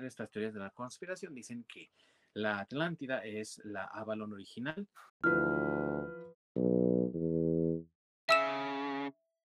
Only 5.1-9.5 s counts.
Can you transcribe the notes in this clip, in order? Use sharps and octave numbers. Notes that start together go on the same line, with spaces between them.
D2 E3 F3 B4 F6
B1
E2
C#3 E5 E6 E7